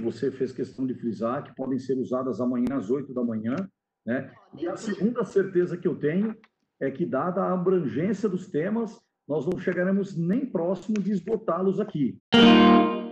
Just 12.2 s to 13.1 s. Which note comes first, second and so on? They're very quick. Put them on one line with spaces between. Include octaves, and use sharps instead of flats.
A#3 G3 D#4 F4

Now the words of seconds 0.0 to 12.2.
Você fez questão de frisar que podem ser usadas amanhã às 8 da manhã, né? E a segunda certeza que eu tenho é que, dada a abrangência dos temas, nós não chegaremos nem próximo de esgotá-los aqui,